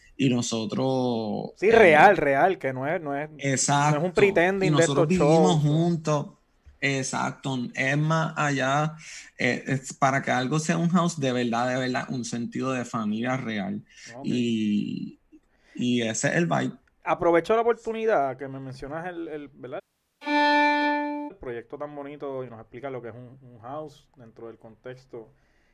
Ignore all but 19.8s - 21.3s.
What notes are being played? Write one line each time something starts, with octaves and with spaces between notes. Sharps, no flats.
D4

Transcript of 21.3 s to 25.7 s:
el proyecto tan bonito y nos explica lo que es un, house dentro del contexto.